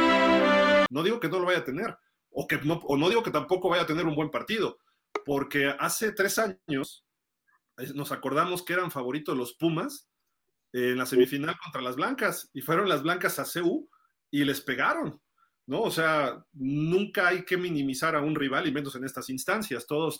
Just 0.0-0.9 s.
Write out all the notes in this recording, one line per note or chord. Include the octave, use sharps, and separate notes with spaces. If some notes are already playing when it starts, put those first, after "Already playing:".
Already playing: G3 C4 E4 E5
D4 D5